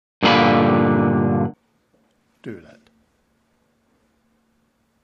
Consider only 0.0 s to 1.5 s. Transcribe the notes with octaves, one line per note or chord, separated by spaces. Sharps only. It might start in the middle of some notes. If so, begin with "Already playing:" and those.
G2 A#2 D3 A4 F5 B5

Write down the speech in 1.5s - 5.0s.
Tőled.